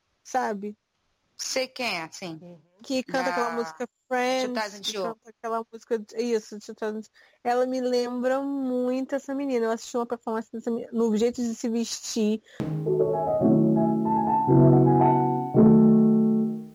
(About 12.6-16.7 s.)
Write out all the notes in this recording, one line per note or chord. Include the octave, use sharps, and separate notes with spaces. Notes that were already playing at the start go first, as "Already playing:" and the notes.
Already playing: D#3 G#3 C#4
F#4 A4
A4 C#5
E5 G#5
D#5 F#5
D#3 F#3 A3 C#4 E4 C#5 E5
E5 G#5
A5
G#5
F#5 A5
C#3 F#3 B3 E4
E5
F#5
G#5
F#5 A5
D#3 F#3 A3